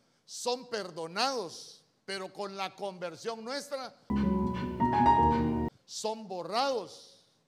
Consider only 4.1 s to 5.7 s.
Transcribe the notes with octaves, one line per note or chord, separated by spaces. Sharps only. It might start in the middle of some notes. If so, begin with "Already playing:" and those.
Already playing: C#2 B3 B5
F#3
B2
B2
B2 A#5
G#5
B2
A#5
D#2
D#3